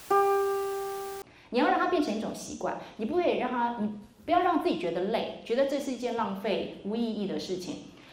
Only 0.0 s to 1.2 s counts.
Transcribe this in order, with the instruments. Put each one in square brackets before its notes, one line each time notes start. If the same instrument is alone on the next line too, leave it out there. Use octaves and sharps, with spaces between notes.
[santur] G4